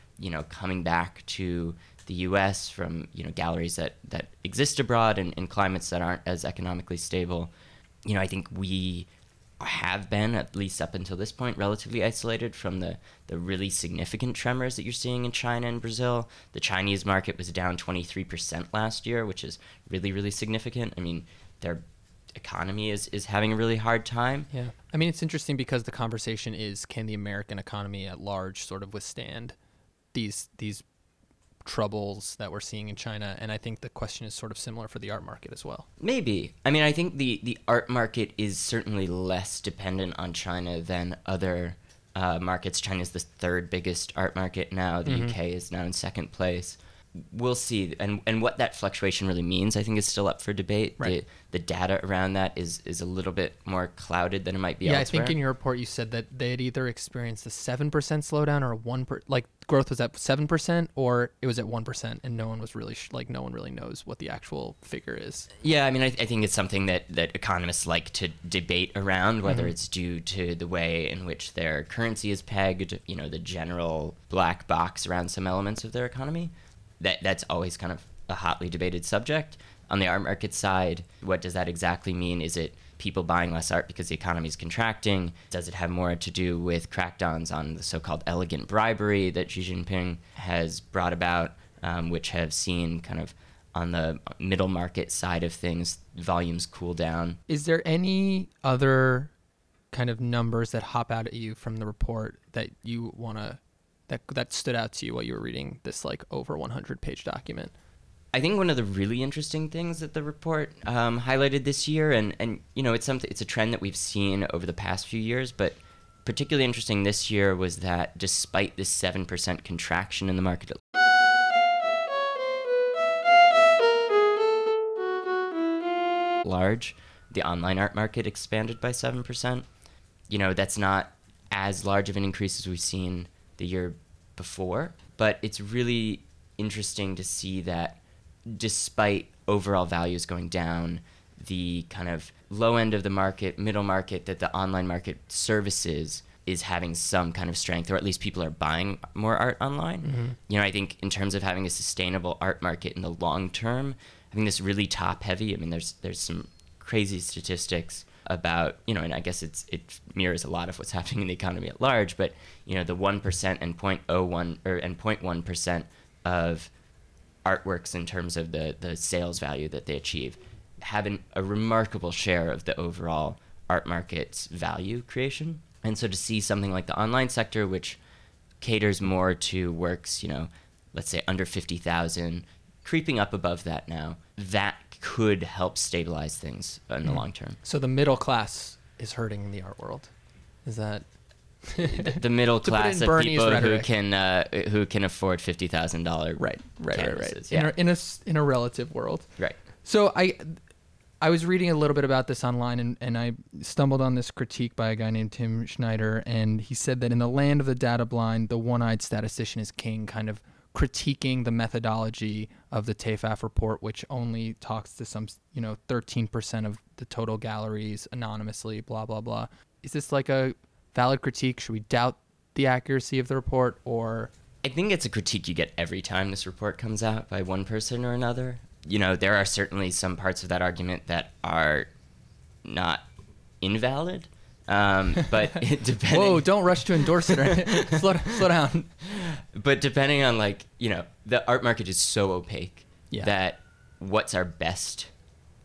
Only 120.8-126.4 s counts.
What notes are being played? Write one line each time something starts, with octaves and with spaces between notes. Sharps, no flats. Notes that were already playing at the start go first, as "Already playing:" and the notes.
F#5
F5
E5
C#5
C5
B4
E5
F5
E5
A#4
G#4
A4
F#4
F#4
E4
F4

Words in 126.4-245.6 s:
large, the online art market expanded by seven percent. You know, that's not as large of an increase as we've seen the year before, but it's really interesting to see that despite overall values going down, the kind of low end of the market, middle market that the online market services is having some kind of strength, or at least people are buying more art online. Mhm. You know, I think in terms of having a sustainable art market in the long term, having this really top heavy. I mean, there's there's some crazy statistics about you know, and I guess it's it mirrors a lot of what's happening in the economy at large. But you know, the one percent and 0.01 or and 0.1 percent of artworks in terms of the, the sales value that they achieve have an, a remarkable share of the overall art market's value creation. And so to see something like the online sector, which caters more to works, you know, let's say under 50,000, creeping up above that now, that could help stabilize things in the Mhm. long term. So the middle class is hurting in the art world. Is that The, the middle class of Bernie's people who can uh, who can afford fifty thousand dollar right, right, right, right? canvases, In, a, in a in a relative world. right So I I was reading a little bit about this online and, and I stumbled on this critique by a guy named Tim Schneider and he said that in the land of the data blind, the one-eyed statistician is king, kind of critiquing the methodology of the TEFAF report, which only talks to some, you know, 13% of the total galleries anonymously, blah, blah, blah. Is this like a valid critique? Should we doubt the accuracy of the report or I think it's a critique you get every time this report comes out by one person or another. You know, there are certainly some parts of that argument that are not invalid, um, but it depending. Whoa, don't rush to endorse it. Right? slow, slow down. But depending on like you know, the art market is so opaque Yeah. that what's our best